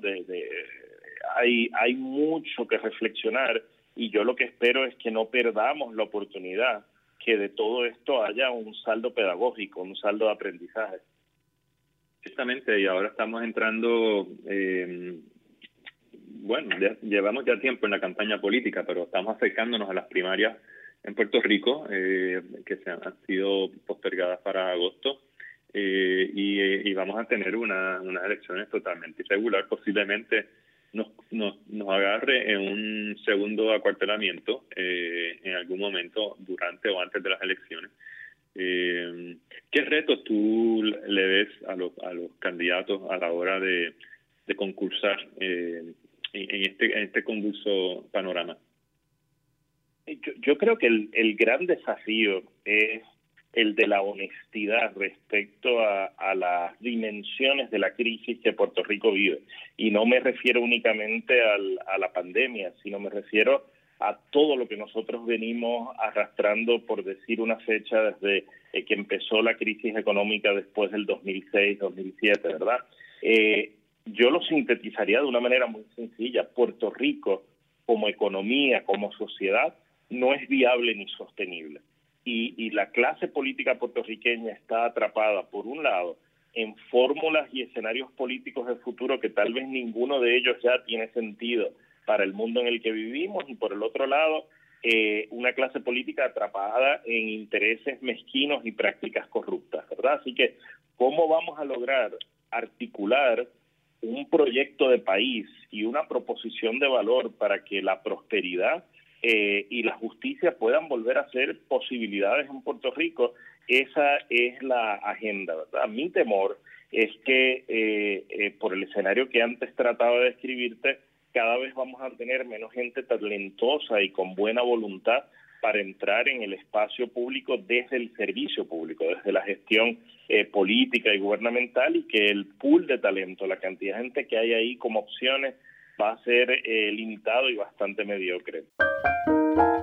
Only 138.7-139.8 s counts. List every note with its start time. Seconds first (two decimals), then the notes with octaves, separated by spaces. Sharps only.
138.79 C#5 D#5 D6 G6
139.04 F5 G6 D7
139.27 D#4 A#4
139.56 E4 A#4 F5 G#5 A5